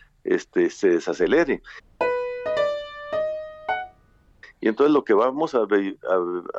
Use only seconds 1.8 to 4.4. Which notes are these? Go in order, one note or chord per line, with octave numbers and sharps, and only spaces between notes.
B4
D#5
D5
D#5
F#5